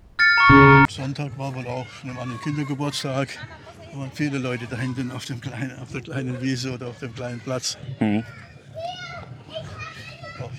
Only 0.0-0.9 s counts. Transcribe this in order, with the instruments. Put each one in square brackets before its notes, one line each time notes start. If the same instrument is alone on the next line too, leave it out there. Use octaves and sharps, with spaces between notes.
[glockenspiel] F6 A6 C#7
A#5 C#6
[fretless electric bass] C#3
[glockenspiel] F6